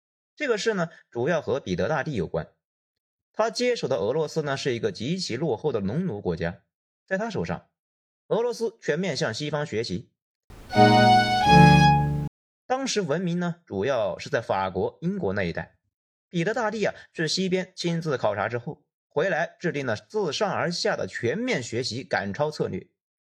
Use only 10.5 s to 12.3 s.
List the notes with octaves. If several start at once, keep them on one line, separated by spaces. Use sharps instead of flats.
A#2 G#3 D#4 F#5
D2 D3 F3 G#5